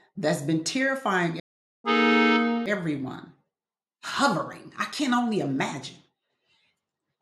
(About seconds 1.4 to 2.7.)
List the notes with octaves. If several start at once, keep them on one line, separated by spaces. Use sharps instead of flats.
A#3 D#4 G#4 A4